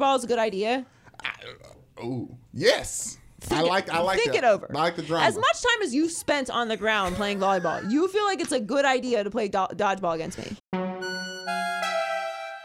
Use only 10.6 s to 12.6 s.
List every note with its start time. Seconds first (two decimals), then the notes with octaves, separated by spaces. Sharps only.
10.73 F#3
11.02 F#6
11.47 F5 G#5
11.82 E5 G5